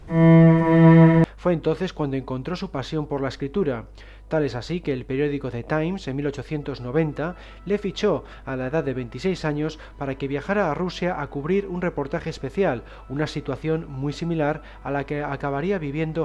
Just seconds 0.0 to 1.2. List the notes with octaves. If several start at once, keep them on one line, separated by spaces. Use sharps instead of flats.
E3
E3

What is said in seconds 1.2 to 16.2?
Fue entonces cuando encontró su pasión por la escritura. Tal es así que el periódico The Times, en 1890, le fichó a la edad de 26 años para que viajara a Rusia a cubrir un reportaje especial, una situación muy similar a la que acabaría viviendo